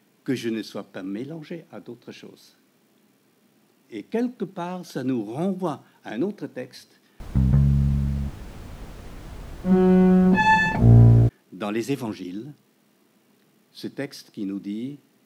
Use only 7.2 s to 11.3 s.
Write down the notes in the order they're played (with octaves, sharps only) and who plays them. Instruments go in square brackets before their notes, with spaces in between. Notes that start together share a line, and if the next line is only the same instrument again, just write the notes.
[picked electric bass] C2
C#2
[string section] F#3
A5
A#1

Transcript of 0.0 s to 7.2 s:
que je ne sois pas mélangé à d'autres choses. Et quelque part, ça nous renvoie à un autre texte